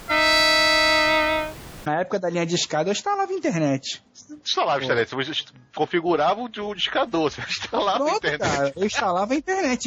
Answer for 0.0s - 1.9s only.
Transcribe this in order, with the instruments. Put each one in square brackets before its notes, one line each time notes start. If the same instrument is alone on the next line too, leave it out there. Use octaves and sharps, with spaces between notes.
[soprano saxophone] D#4 [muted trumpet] E5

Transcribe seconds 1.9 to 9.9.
Na época da linha de escada eu instalava internet. instalava a internet, você configurava o discador, você instalava a Pronto, internet. cara. Eu instalava a internet.